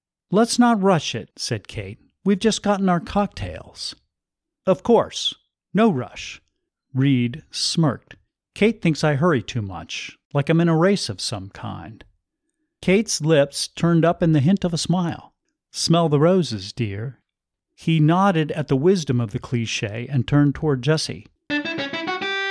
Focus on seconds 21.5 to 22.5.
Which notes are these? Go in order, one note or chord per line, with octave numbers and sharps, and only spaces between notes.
D4
E4
C#4
E4
F#4
G4